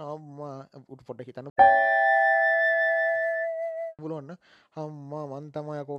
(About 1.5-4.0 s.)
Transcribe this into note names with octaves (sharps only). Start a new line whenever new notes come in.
C#5 E5 G5 A6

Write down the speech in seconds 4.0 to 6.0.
පුළුවන්න හම්මා මන්තමයකෝ